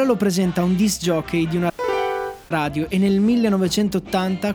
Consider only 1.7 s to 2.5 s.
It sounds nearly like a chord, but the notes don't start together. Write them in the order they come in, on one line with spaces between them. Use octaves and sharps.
B4 A4 G4 G5 F#5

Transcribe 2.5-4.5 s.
radio e nel 1980